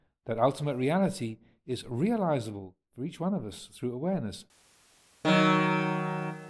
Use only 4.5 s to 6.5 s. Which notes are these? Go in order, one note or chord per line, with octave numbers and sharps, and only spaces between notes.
D#3 F#3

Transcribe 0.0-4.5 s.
That ultimate reality is realizable for each one of us through awareness